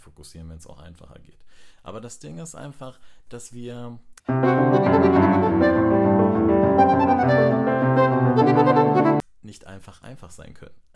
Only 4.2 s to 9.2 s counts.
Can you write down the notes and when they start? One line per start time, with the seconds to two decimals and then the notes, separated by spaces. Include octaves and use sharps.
4.29 C3
4.43 C4 F#4
4.58 D3
4.72 G3 F#4
4.82 G4
4.86 F#2
4.91 A4
5.01 F#3 G4
5.12 F#4
5.16 G2 E4
5.31 F#3 F#4
5.41 A4
5.46 E2
5.60 C4 D5
5.76 A2
5.90 G3
6.05 G2
6.19 A3
6.35 E2
6.49 G3
6.63 F#2
6.78 C4 G5
6.88 G5
6.93 F#2
6.99 A5
7.07 B3 G5
7.17 F#5
7.23 C3 D5
7.38 A3
7.51 C3
7.67 C4
7.82 C3
7.96 C4 C5
8.11 B2
8.25 B3
8.36 A4
8.41 D3 G4
8.55 B3 A4
8.66 C5
8.70 D3
8.75 A4
8.85 A3
8.94 F#4
8.99 D3 E4